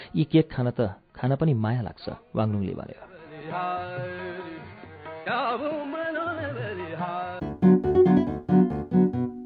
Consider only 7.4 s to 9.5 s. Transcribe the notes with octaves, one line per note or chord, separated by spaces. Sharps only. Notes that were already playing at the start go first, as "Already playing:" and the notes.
D2 E4
D3 F#3 B3 F4
D2 F#4
F#4
D3 F#3 B3 F4
E4
D2 D#4
D3 F#3 B3 F4
D2
D3 F#3 B3
B2